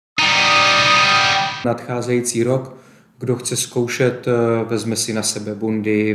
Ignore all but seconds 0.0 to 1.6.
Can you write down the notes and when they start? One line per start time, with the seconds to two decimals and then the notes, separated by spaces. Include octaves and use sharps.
0.19 G3 D#4 D#6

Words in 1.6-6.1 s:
nadcházející rok. Kdo chce zkoušet, eh, vezme si na sebe bundy,